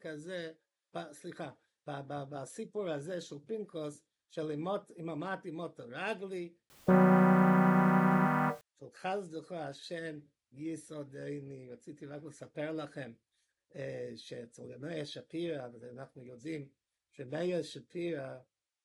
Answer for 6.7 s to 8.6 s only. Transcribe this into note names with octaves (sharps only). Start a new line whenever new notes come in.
D#3 F#3 G3 B3